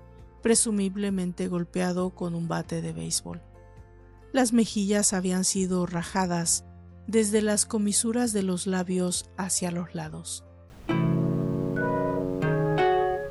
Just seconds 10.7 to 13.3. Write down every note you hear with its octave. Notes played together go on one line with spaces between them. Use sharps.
F#2 A2 C3 E3 E4
B4 D#5 F#6
D#3 G#4 C#5
F#4 F#5